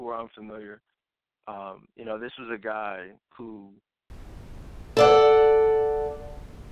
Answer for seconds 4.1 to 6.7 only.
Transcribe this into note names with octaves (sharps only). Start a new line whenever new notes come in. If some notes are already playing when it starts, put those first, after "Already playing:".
A4 D5 F#5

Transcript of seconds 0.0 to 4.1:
who are unfamiliar, um, you know, this was a guy who